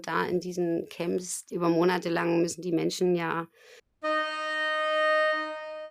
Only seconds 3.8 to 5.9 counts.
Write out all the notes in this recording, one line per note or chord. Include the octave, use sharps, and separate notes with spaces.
D#4 D#5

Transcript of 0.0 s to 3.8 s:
da in diesen Camps über Monate lang müssen die Menschen ja